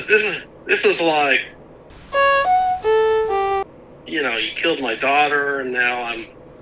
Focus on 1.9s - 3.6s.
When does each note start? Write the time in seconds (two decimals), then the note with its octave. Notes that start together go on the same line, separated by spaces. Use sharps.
2.14 C#5
2.47 F#5
2.83 A4
3.29 G4